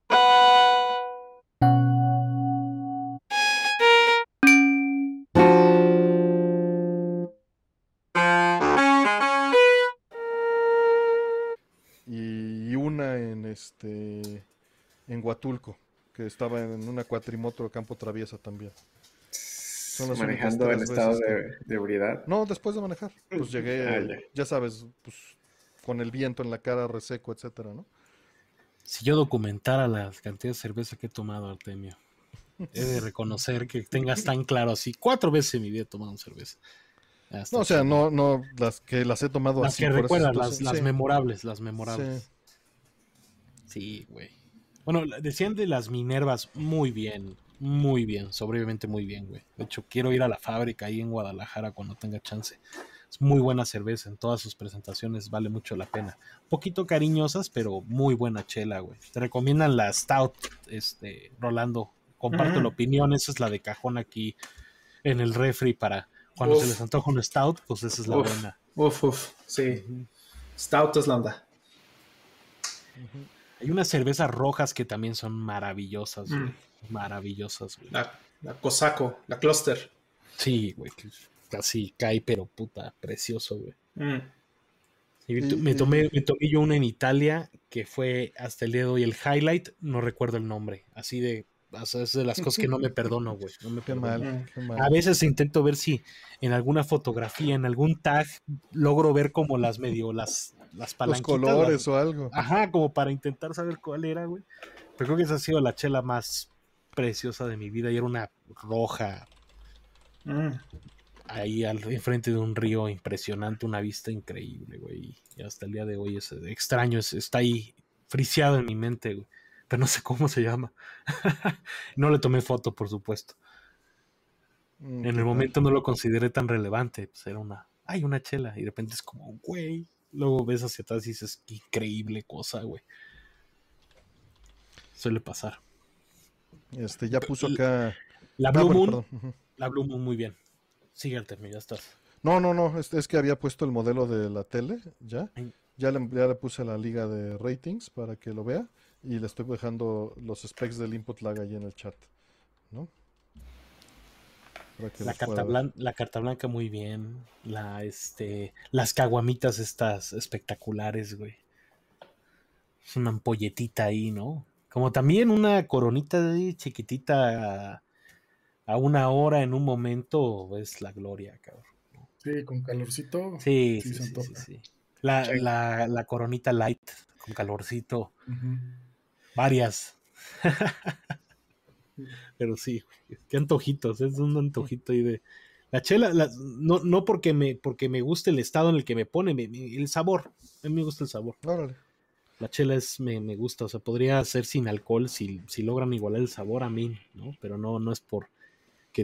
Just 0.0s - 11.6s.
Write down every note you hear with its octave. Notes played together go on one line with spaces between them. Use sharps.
B4 F#5
B2 C#4 F#5
G#5
A#4
C#4 D7
F3 D4 F4 F#4
F3
D2
C#4
G#3
C#4
B4
A#4